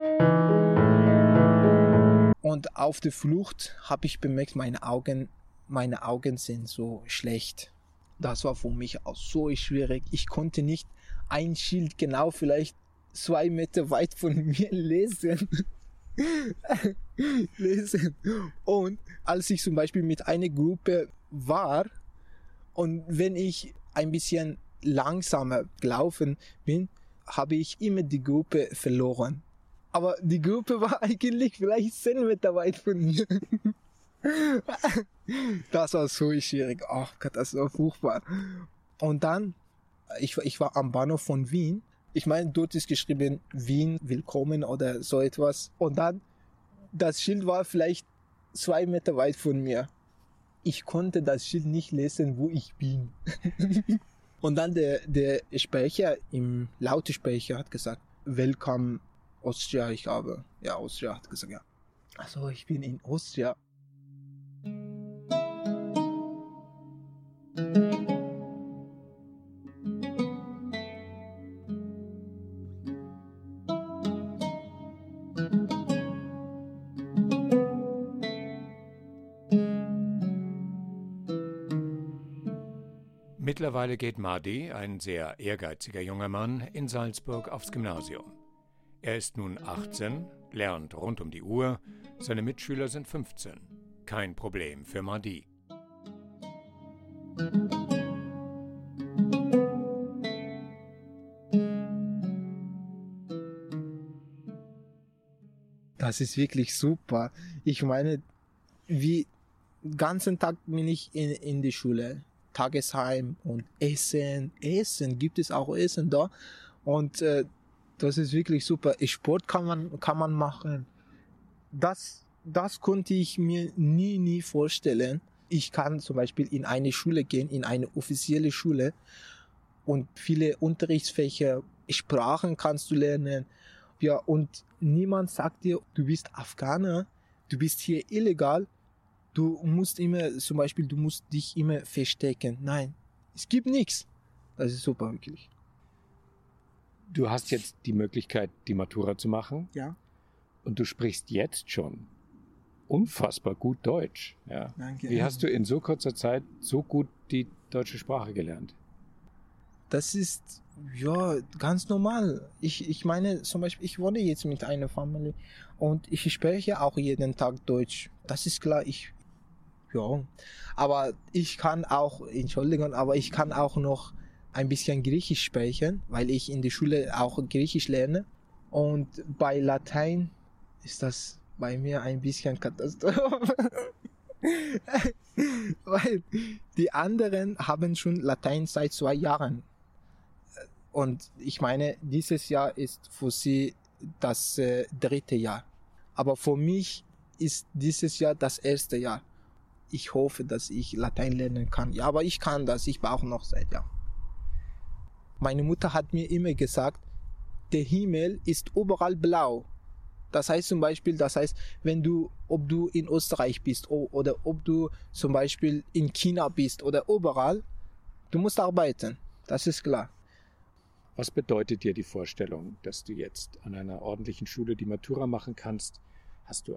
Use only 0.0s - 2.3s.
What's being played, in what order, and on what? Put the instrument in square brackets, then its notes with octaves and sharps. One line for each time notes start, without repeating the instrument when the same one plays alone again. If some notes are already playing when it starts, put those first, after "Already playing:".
Already playing: [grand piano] D#4
E3
G#3
A2
D#4
E3
G#3
A2